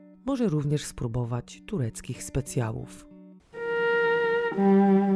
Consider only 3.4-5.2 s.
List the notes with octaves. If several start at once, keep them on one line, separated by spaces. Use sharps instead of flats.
A#4
G3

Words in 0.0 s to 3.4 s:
może również spróbować tureckich specjałów.